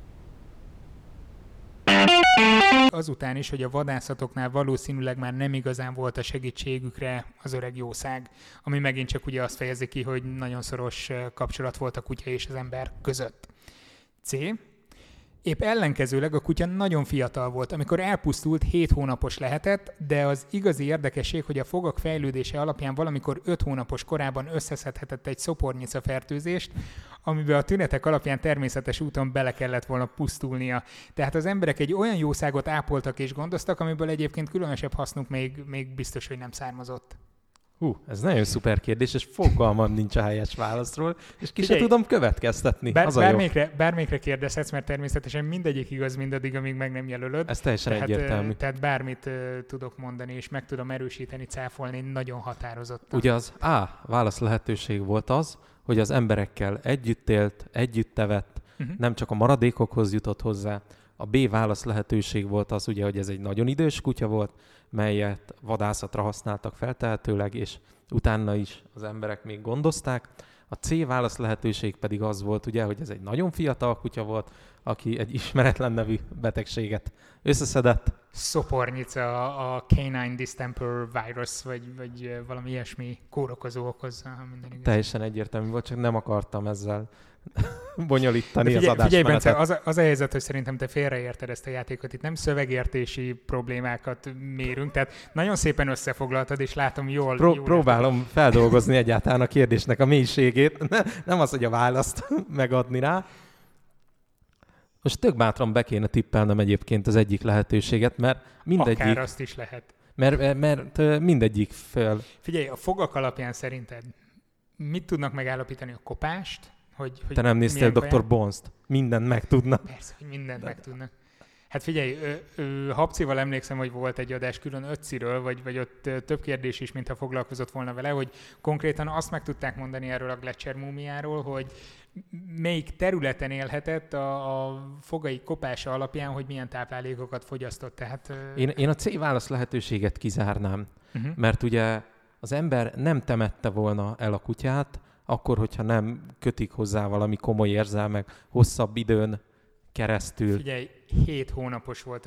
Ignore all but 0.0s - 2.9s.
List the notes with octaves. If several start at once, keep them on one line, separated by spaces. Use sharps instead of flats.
G2
F4
F#5
A3
G4
C4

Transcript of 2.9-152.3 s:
azután is, hogy a vadászatoknál valószínűleg már nem igazán volt a segítségükre az öreg jószág, ami megint csak ugye azt fejezi ki, hogy nagyon szoros kapcsolat volt a kutya és az ember között. C. Épp ellenkezőleg a kutya nagyon fiatal volt, amikor elpusztult 7 hónapos lehetett, de az igazi érdekesség, hogy a fogak fejlődése alapján valamikor 5 hónapos korában összeszedhetett egy szopornyica fertőzést, amiben a tünetek alapján természetes úton bele kellett volna pusztulnia. Tehát az emberek egy olyan jószágot ápoltak és gondoztak, amiből egyébként különösebb hasznuk még, még biztos, hogy nem származott. Hú, ez nagyon szuper kérdés, és fogalmam nincs a helyes válaszról, és ki se tudom következtetni. Bár, bármikre, bármikre kérdezhetsz, mert természetesen mindegyik igaz mindaddig, amíg meg nem jelölöd. Ez teljesen tehát, egyértelmű. Tehát bármit uh, tudok mondani, és meg tudom erősíteni, cáfolni nagyon határozott. Ugye az A válasz lehetőség volt az, hogy az emberekkel együtt élt, együtt tevett, uh-huh. nem csak a maradékokhoz jutott hozzá. A B válasz lehetőség volt az ugye, hogy ez egy nagyon idős kutya volt, melyet vadászatra használtak feltehetőleg, és utána is az emberek még gondozták. A C válasz lehetőség pedig az volt, ugye, hogy ez egy nagyon fiatal kutya volt, aki egy ismeretlen nevű betegséget összeszedett. Szopornyica, a canine distemper virus, vagy, vagy valami ilyesmi kórokozó okozza. Minden igaz. Teljesen egyértelmű volt, csak nem akartam ezzel bonyolítani figyelj, az adást. Figyelj, Bence, az, az a helyzet, hogy szerintem te félreérted ezt a játékot. Itt nem szövegértési problémákat mérünk, tehát nagyon szépen összefoglaltad, és látom jól. Pró- jól próbálom érted. feldolgozni egyáltalán a kérdésnek a mélységét, nem az, hogy a választ megadni rá. Most tök bátran be kéne tippelnem egyébként az egyik lehetőséget, mert mindegyik... Akár azt is lehet. Mert, mert mindegyik fel... Figyelj, a fogak alapján szerinted mit tudnak megállapítani a kopást, hogy, hogy Te nem néztél Dr. Bonst? Mindent megtudna. Persze, hogy mindent De. megtudnak. Hát figyelj, ö, ö, Habcival emlékszem, hogy volt egy adás külön ötciről, vagy, vagy ott több kérdés is, mintha foglalkozott volna vele, hogy konkrétan azt meg tudták mondani erről a Gletscher múmiáról, hogy melyik területen élhetett a, a fogai kopása alapján, hogy milyen táplálékokat fogyasztott. Tehát, én, én a C válasz lehetőséget kizárnám, uh-huh. mert ugye az ember nem temette volna el a kutyát, akkor, hogyha nem kötik hozzá valami komoly érzelmek hosszabb időn keresztül. Figyelj, hét hónapos volt